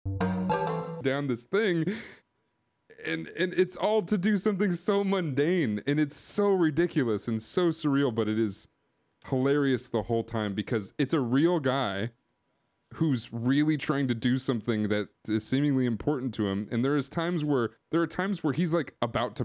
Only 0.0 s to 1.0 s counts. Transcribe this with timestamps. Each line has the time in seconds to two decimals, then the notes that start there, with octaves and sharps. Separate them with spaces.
0.06 G2
0.20 D#3 F#3 A#3
0.50 E3 G4 B4 C#5 A5
0.67 A3 C4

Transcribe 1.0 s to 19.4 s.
down this thing. And and it's all to do something so mundane and it's so ridiculous and so surreal but it is hilarious the whole time because it's a real guy who's really trying to do something that is seemingly important to him. And there is times where there are times where he's like about to